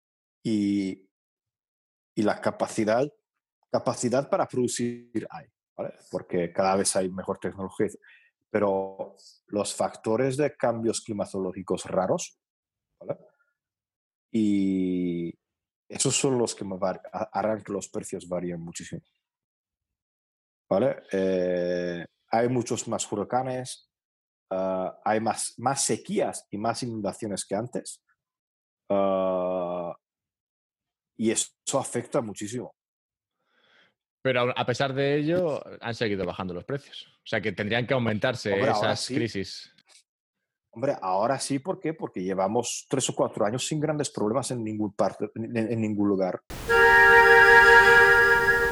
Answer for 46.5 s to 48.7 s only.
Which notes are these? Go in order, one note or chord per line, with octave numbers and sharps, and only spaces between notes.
G4 A#4 G#6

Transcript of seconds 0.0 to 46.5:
y, y, la capacidad, capacidad para producir hay. Porque cada vez hay mejor tecnología. Pero los factores de cambios climatológicos raros. Y, esos son los que harán que los precios varíen muchísimo. ¿Vale? Eh, hay muchos más huracanes, ah, hay más, más sequías y más inundaciones que antes. Ah, y eso afecta muchísimo. Pero a pesar de ello, han seguido bajando los precios. O sea que tendrían que aumentarse esas crisis. Hombre, ahora sí, ¿por qué? Porque llevamos tres o cuatro años sin grandes problemas en ningún, parte, en, ningún lugar